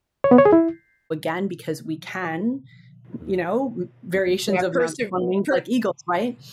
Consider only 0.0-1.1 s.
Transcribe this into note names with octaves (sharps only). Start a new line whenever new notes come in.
C#5
B3
C#5
G#4
E4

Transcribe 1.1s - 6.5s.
again because we can. You know, variations yeah, of wings like eagles, right?